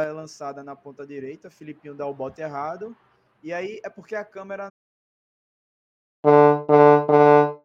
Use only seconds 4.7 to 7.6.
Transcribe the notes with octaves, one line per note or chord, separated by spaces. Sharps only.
D3
D3
D3